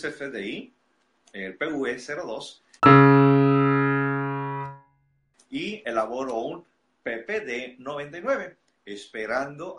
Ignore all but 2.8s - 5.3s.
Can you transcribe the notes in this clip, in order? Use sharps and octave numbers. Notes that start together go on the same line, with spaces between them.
C#3 E6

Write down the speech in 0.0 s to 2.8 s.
CFDI, el PUE 02,